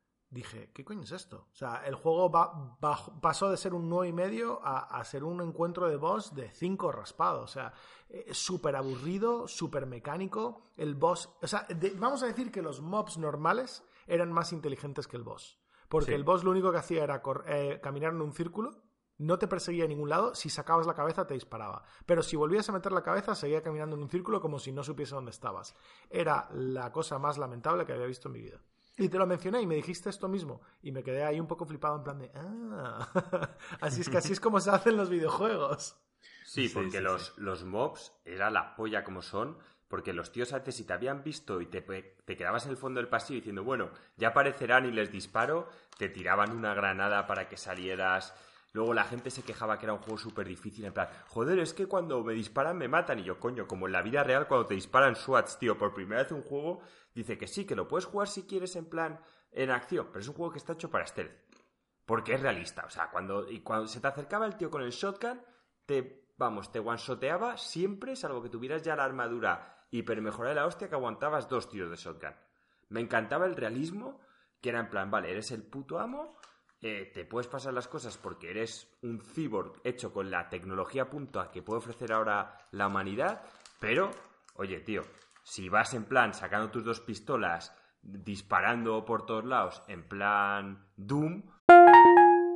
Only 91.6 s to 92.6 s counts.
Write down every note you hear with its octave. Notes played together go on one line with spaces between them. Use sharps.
F4 F5
G#5
A#5
F4
G#5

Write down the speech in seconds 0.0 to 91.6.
dije, ¿qué coño es esto? O sea, el juego va, pasó de ser un 9 y medio a, ser un encuentro de boss de 5 raspado. O sea, es súper aburrido, súper mecánico. El boss, o sea, vamos a decir que los mobs normales eran más inteligentes que el boss. Porque el boss lo único que hacía era eh, caminar en un círculo, no te perseguía a ningún lado, si sacabas la cabeza te disparaba. Pero si volvías a meter la cabeza, seguía caminando en un círculo como si no supiese dónde estabas. Era la cosa más lamentable que había visto en mi vida. Y te lo mencioné y me dijiste esto mismo. Y me quedé ahí un poco flipado en plan de, ah, así es que así es como se hacen los videojuegos. Sí, porque los, los mobs era la polla como son, porque los tíos antes si te habían visto y te, te quedabas en el fondo del pasillo diciendo, bueno, ya aparecerán y les disparo, te tiraban una granada para que salieras Luego la gente se quejaba que era un juego súper difícil, en plan, joder, es que cuando me disparan me matan. Y yo, coño, como en la vida real cuando te disparan SWATs, tío, por primera vez un juego, dice que sí, que lo puedes jugar si quieres en plan, en acción, pero es un juego que está hecho para stealth. Porque es realista, o sea, cuando, y cuando se te acercaba el tío con el shotgun, te, vamos, te one-shoteaba siempre, salvo que tuvieras ya la armadura hiper mejorada de la hostia que aguantabas dos tiros de shotgun. Me encantaba el realismo, que era en plan, vale, eres el puto amo, eh, te puedes pasar las cosas porque eres un cyborg hecho con la tecnología punta que puede ofrecer ahora la humanidad, pero, oye, tío, si vas en plan sacando tus dos pistolas, disparando por todos lados, en plan Doom,